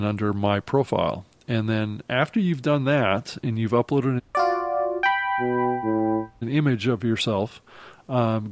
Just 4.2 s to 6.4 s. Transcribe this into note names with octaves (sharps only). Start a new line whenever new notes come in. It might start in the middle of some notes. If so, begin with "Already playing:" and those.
F4 F#4 D5
G5 B5
B2
A2